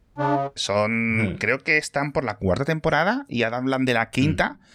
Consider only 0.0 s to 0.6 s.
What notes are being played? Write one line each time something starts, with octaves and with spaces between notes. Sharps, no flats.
C#3 D4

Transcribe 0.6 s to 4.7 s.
Son, creo que están por la cuarta temporada y ya hablan de la quinta